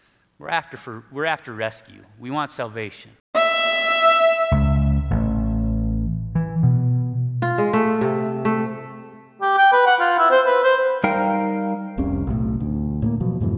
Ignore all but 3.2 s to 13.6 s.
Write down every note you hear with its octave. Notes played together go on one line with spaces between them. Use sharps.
E5
C#2
A1
E3
B2
F4
G#3
A3
C3
A3
G4
G5
B4
F#5
F4
E4
C5
B4
C5
G3 D#4 A#4 F5 G5
F1 C2 C3 C#4
B1 A2
D2
A2 A3 A#3
B2 F3 F#3
F2 G#2 B2 E3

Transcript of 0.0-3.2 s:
We're after, for, we're after rescue. We want salvation.